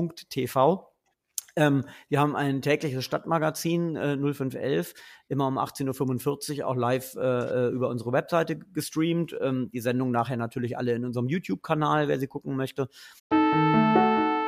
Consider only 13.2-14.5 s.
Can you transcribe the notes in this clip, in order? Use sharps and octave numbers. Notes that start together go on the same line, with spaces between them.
D#4 A4
D#3
A3
F#4
D#4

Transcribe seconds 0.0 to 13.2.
.tv. Ähm, wir haben ein tägliches Stadtmagazin äh, 0511, immer um 18.45 Uhr auch live äh, äh, über unsere Webseite gestreamt. Ähm, die Sendung nachher natürlich alle in unserem YouTube-Kanal, wer sie gucken möchte.